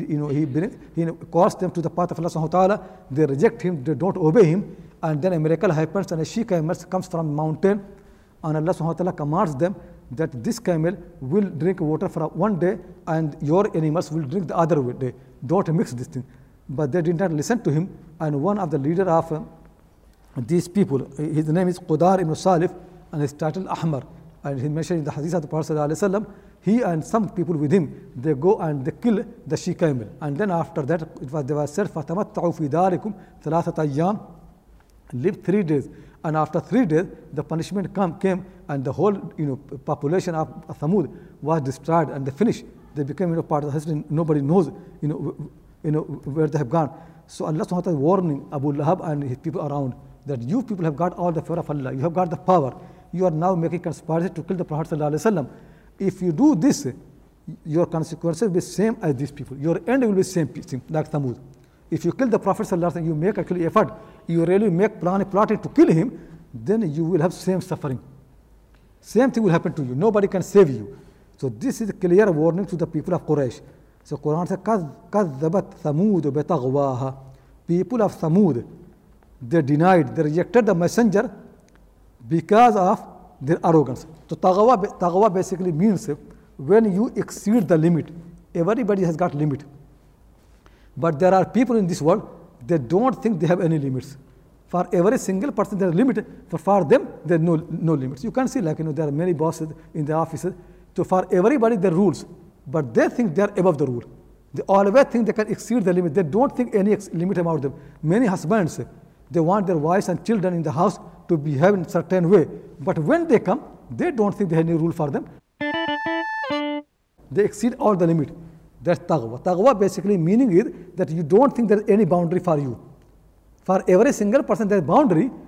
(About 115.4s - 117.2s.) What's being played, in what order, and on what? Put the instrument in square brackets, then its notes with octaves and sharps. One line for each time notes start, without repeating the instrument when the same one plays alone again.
[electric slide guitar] D4 [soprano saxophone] A5
[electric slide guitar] E4
D4
E4
[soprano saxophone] C5
[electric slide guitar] D4 [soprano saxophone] D5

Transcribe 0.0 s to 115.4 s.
you know, he, he calls them to the path of Allah subhanahu wa ta'ala. They reject him, they don't obey him and then a miracle happens and a she camel comes from the mountain and Allah subhanahu wa ta'ala commands them that this camel will drink water for one day and your animals will drink the other day. Don't mix this thing. But they did not listen to him and one of the leader of uh, these people, his name is Qudar ibn Salif and his title Ahmar and he mentioned in the hadith of the Prophet ﷺ, he and some people with him, they go and they kill the she camel. And then after that, it was, they were said, فَتَمَتَّعُوا فِي دَارِكُمْ ثَلَاثَةَ أَيَّامٍ lived three days and after three days the punishment come, came and the whole you know population of Thamud was destroyed and they finished. They became you know part of the history. Nobody knows you know you know where they have gone. So Allah subhanahu wa ta'ala warning Abu Lahab and his people around that you people have got all the fear of Allah. You have got the power. You are now making conspiracy to kill the Prophet sallallahu alaihi wasallam. If you do this your consequences will be same as these people. Your end will be same like Thamud if you kill the Prophet and you make actually effort, you really make plan, plotting to kill him, then you will have same suffering. Same thing will happen to you. Nobody can save you. So this is a clear warning to the people of Quraysh. So Quran says, كذبت ثمود بتغواها. People of Samud, they denied, they rejected the messenger because of their arrogance. So taghwa basically means when you exceed the limit, everybody has got limit. But there are people in this world they don't think they have any limits. For every single person, there are limits. For, for them, there are no, no limits. You can see, like, you know, there are many bosses in the offices. So for everybody, there are rules. But they think they are above the rule. They always think they can exceed the limit. They don't think any limit about them. Many husbands, they want their wives and children in the house to behave in a certain way. But when they come, they don't think they have any rule for them.